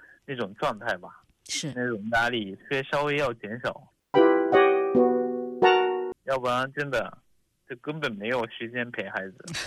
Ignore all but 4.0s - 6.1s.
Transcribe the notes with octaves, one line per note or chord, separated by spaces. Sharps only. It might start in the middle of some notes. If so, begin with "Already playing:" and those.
E4 F4 G4 B4 G5 B5
G4 C#5 D#5 F#5
B3 F#4
F#4 A#4 F#5 A5 A#5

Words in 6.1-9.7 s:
要不然真的就根本没有时间陪孩子。